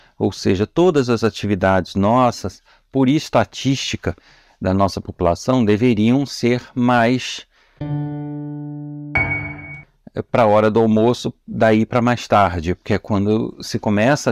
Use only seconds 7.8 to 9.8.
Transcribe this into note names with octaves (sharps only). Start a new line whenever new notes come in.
D3
C#7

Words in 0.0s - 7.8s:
ou seja, todas as atividades nossas, por estatística da nossa população, deveriam ser mais